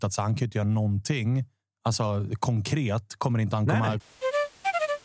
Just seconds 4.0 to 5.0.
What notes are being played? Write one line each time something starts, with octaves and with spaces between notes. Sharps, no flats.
C5
D5
G5
F5
D#5
D5